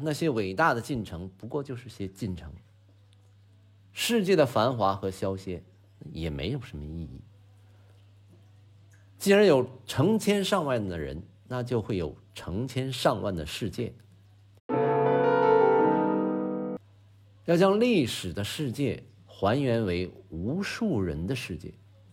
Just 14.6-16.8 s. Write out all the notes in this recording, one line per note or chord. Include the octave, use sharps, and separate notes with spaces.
C#3 F#3 B3 A4
A4
B4
A#4
A4
G4
D#3 G3 B3 D#4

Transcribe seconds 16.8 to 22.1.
要将历史的世界还原为无数人的世界，